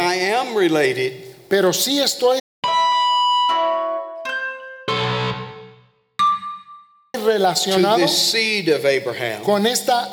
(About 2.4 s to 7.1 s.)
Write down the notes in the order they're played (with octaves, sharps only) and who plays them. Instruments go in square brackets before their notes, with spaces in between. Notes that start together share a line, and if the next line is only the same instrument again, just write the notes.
[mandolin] D5 E5 [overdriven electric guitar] B5
[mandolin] D6
E4 F#4 C#5
C5 G6
[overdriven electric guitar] B1 A4 [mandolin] C#5 C6
[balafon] D6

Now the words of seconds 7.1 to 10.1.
to relacionado Abraham, con esta